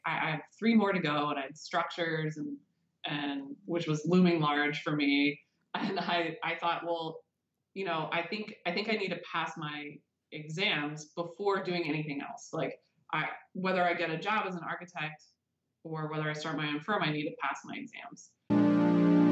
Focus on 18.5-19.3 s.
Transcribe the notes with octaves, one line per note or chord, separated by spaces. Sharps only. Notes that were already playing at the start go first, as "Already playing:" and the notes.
Already playing: A#2 F3 G#3 D4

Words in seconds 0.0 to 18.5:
I, I have three more to go, and I had structures, and and which was looming large for me. And I I thought, well, you know, I think I think I need to pass my exams before doing anything else. Like I whether I get a job as an architect or whether I start my own firm, I need to pass my exams.